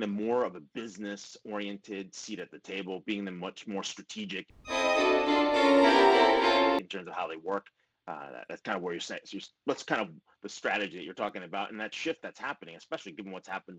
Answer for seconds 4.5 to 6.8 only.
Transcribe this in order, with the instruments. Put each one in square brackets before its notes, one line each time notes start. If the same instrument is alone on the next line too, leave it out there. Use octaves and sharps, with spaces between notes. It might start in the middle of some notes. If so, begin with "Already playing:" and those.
[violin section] C4 E4 A4 D#5 D#6
D4 F#4 A4
D4 F4 A4
C#4 F4 A4 A#4 A#5
B3 E4 G4
C4 E4 A4
C#4 F4 A4